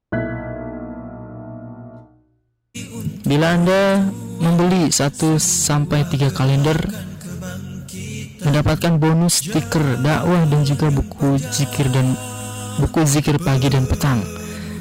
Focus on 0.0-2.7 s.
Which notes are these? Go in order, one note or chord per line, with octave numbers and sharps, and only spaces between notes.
B1 A#2 E4 F#6 G#6 B6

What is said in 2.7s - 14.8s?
bila Anda membeli 1 sampai 3 kalender mendapatkan bonus stiker dakwah dan juga buku zikir dan buku zikir pagi dan petang.